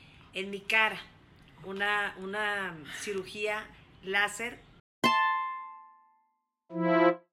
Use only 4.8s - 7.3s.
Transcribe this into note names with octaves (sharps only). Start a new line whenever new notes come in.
A5 C6
F3 E4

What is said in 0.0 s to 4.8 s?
en mi cara, una, una cirugía láser